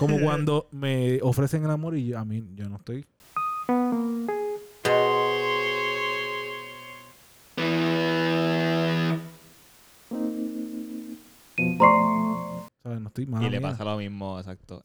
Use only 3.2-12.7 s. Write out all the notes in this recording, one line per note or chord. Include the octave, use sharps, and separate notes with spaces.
D#6
B3
A#3
G#4
B2 G#4 C5 C#5 C6
E3 B3
A#3 C4 D#4
F2 B2 F3 D#7
A3 C5 D5 A#5 C6 C#6 C7